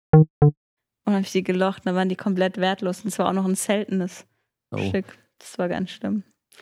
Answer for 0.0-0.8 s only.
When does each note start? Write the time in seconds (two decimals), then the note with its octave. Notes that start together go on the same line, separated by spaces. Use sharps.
0.13 D#3
0.42 D3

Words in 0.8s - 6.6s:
Und habe ich die gelocht, dann waren die komplett wertlos. Und es war auch noch ein seltenes Oh. Stück. Das war ganz schlimm.